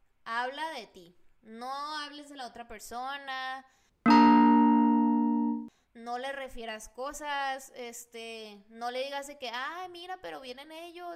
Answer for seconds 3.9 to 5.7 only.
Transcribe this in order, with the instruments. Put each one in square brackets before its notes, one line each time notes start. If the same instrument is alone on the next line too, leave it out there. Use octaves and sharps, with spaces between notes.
[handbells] A#3 D4 A#5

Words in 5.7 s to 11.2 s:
no le refieras cosas, este, no le digas de que, ay, mira, pero vienen ellos,